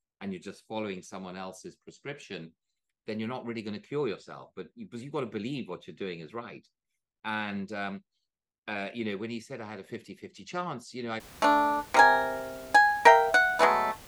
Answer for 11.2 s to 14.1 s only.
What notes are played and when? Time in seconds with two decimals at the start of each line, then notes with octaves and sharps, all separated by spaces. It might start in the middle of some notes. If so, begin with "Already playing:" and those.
11.42 A3 D4
11.94 C3 A#4 G#5
12.74 G#5
13.05 A#4 E5 F5 G5
13.34 F#5
13.59 F#3 G#3 A3 B3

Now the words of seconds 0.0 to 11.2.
and you're just following someone else's prescription, then you're not really going to cure yourself. But you, because you've got to believe what you're doing is right. And um, uh, you know, when he said I had a 50 50 chance, you know, I